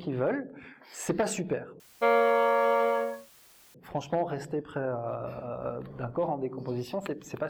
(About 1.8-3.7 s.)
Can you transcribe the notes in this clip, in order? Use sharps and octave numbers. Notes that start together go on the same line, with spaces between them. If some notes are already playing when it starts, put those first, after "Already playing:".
A#3 C#5